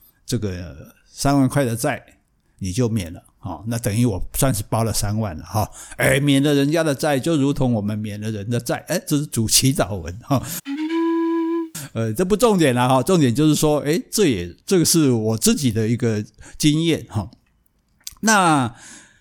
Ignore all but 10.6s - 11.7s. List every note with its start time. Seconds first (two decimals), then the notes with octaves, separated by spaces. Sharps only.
10.66 C#4
10.77 D#4
10.89 E4